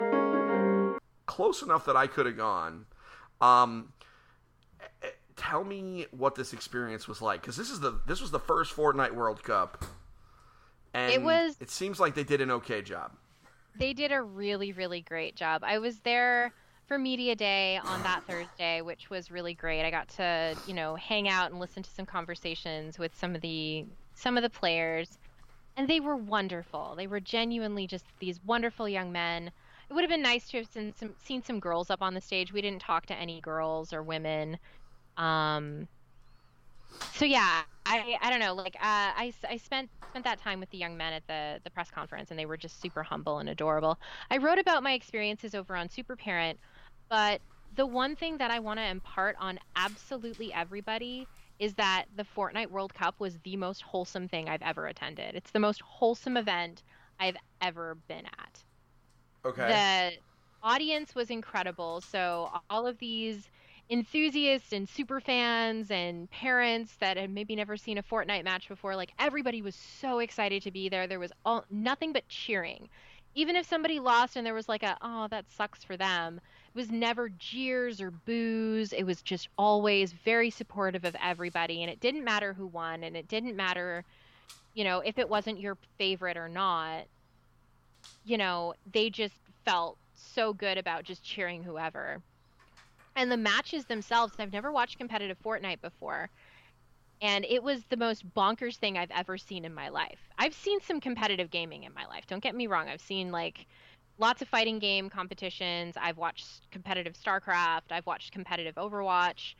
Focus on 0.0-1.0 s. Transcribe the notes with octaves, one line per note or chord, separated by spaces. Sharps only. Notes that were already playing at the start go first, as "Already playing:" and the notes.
Already playing: G#3 A#3
C#4
C#4
A#3
G3 C4